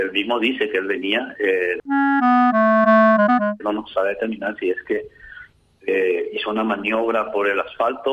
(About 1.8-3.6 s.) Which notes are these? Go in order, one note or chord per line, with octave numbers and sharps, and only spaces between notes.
C#4
B3
A3
A3
G#3
B3
G#3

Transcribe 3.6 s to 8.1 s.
no nos sabe determinar si es que eh, hizo una maniobra por el asfalto